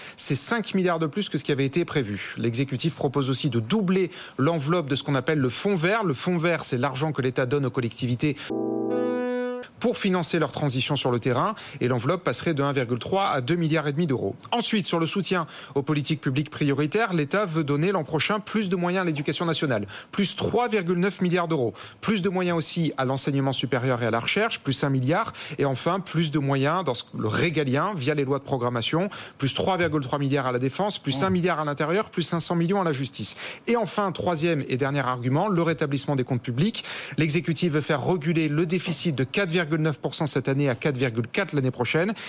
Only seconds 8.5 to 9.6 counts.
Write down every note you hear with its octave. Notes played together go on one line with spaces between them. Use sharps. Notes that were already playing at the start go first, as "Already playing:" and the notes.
Already playing: B2 A3 E4 G4
B3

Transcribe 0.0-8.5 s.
C'est 5 milliards de plus que ce qui avait été prévu. L'exécutif propose aussi de doubler l'enveloppe de ce qu'on appelle le fonds vert. Le fonds vert, c'est l'argent que l'État donne aux collectivités